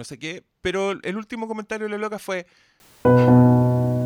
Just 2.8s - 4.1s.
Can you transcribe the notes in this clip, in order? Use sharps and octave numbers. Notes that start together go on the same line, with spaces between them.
B2 B4
B2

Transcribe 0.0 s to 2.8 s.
sé qué. Pero el último comentario de la loca fue